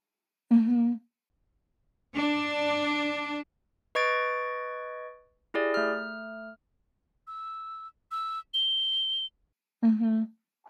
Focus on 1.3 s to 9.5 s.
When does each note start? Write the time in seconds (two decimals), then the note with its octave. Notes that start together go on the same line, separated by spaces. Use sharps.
2.18 D4
3.95 B4 D#5 C#6 G#6 A6 D7
5.54 E4 G4 G#4 D5
5.74 A3 F6
7.27 E6
8.11 E6
8.54 G7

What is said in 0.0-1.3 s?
Mhm.